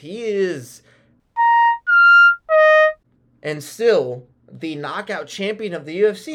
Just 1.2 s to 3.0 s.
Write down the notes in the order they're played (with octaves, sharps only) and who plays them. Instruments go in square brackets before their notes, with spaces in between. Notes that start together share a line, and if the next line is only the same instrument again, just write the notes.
[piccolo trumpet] A#5
F6
D#5